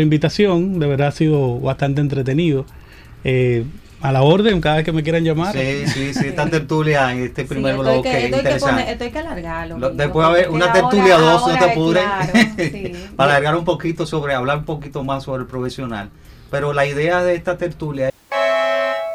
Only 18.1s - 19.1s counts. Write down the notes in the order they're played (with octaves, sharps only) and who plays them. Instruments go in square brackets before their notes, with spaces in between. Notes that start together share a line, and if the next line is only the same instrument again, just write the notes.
[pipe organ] C4 [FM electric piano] C#5 G#5 C#7 [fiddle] E5